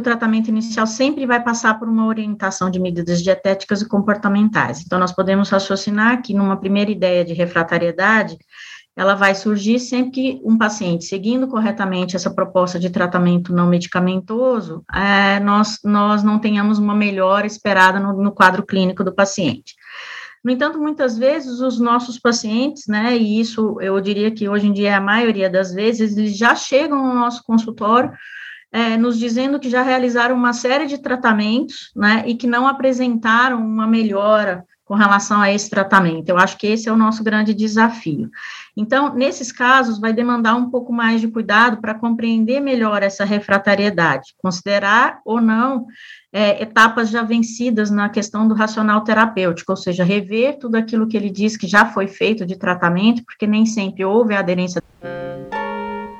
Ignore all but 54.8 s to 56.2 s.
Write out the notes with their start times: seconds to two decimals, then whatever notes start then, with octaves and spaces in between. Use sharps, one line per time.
55.03 C#3 F3 G3
55.52 G#3 A#4 C#5 A5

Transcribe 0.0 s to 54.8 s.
tratamento inicial sempre vai passar por uma orientação de medidas dietéticas e comportamentais. Então, nós podemos raciocinar que numa primeira ideia de refratariedade, ela vai surgir sempre que um paciente, seguindo corretamente essa proposta de tratamento não medicamentoso, é, nós, nós não tenhamos uma melhora esperada no, no quadro clínico do paciente. No entanto, muitas vezes os nossos pacientes, né, e isso eu diria que hoje em dia é a maioria das vezes, eles já chegam no nosso consultório é, nos dizendo que já realizaram uma série de tratamentos, né, e que não apresentaram uma melhora com relação a esse tratamento. Eu acho que esse é o nosso grande desafio. Então, nesses casos, vai demandar um pouco mais de cuidado para compreender melhor essa refratariedade, considerar ou não é, etapas já vencidas na questão do racional terapêutico, ou seja, rever tudo aquilo que ele diz que já foi feito de tratamento, porque nem sempre houve a aderência